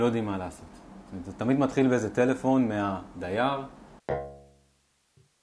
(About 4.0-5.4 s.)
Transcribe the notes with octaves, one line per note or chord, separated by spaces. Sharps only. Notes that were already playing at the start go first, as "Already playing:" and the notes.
C#2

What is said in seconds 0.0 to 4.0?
יודעים מה לעשות. זאת אומרת, זה תמיד מתחיל באיזה טלפון מהדייר,